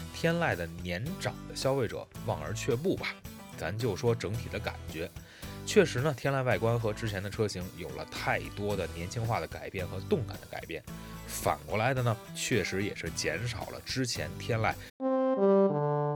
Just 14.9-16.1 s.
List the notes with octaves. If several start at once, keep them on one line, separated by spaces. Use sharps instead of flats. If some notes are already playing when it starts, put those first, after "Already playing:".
C4
G3
D3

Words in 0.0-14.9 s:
天籁的年长的消费者望而却步吧，咱就说整体的感觉。确实呢，天籁外观和之前的车型有了太多的年轻化的改变和动感的改变。反过来的呢，确实也是减少了之前天籁